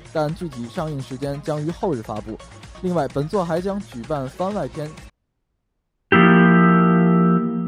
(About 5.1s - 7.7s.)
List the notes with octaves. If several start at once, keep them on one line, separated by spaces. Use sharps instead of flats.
F3 A#3 E4 G4